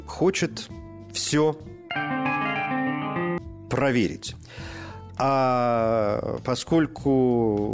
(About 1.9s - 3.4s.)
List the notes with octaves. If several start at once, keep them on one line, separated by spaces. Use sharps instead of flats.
F5
D3 G5
C4
D3 G#5
G#3 F5
D3 G5
C4
D3
G#3
F3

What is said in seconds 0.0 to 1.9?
хочет все